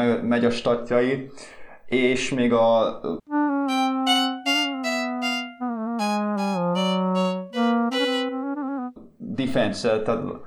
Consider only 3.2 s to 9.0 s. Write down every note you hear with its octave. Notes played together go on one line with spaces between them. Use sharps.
D4
C#4
C4 G5
F#5
C#4 F5
D4
C#4
C4
B3 E5
F5
B3
A#3
A3
A#3
G#3 G#5
G3 G#5
F3
F#3 D5
C#5
A#3 B4
C4 B4
C#4
C4
C4
C#4
D4
C4
C#4
B3